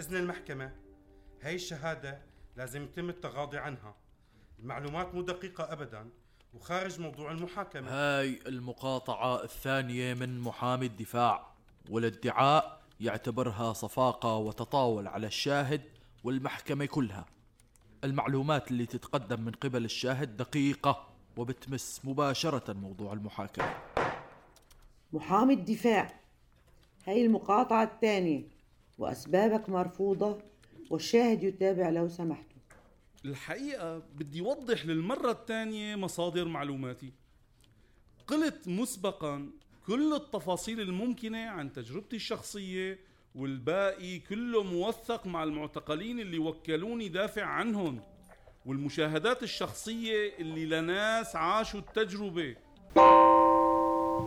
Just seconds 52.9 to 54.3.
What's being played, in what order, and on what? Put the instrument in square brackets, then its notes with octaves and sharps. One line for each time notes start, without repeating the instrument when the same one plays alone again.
[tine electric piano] E4 C5 D5 G5 A#5 C6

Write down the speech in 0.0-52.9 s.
إذن المحكمة هاي الشهادة لازم يتم التغاضي عنها. المعلومات مو دقيقة أبدا. وخارج موضوع المحاكمة. هاي المقاطعة الثانية من محامي الدفاع والادعاء يعتبرها صفاقة وتطاول على الشاهد والمحكمة كلها. المعلومات اللي تتقدم من قبل الشاهد دقيقة وبتمس مباشرة موضوع المحاكمة. محامي الدفاع هاي المقاطعة الثانية وأسبابك مرفوضة والشاهد يتابع لو سمحتوا الحقيقة بدي أوضح للمرة الثانية مصادر معلوماتي. قلت مسبقا كل التفاصيل الممكنة عن تجربتي الشخصية والباقي كله موثق مع المعتقلين اللي وكلوني دافع عنهم والمشاهدات الشخصية اللي لناس عاشوا التجربة.